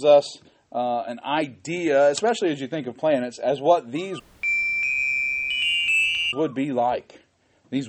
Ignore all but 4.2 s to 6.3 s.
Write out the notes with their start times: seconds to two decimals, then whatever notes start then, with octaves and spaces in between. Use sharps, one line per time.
4.43 D7
4.83 D#7
5.50 F#7
5.62 F7
5.88 E7
6.15 F7